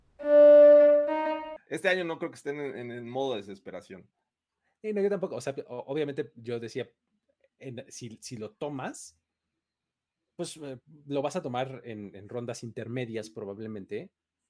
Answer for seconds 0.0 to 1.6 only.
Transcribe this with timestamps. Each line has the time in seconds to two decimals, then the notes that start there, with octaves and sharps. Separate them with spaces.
0.23 D4
1.08 D#4